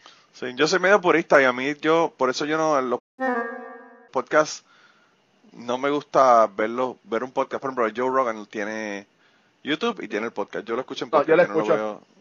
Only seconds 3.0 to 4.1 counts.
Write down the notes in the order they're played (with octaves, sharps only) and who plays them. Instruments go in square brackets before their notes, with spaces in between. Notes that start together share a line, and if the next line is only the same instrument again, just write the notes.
[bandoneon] C4
B3
A#3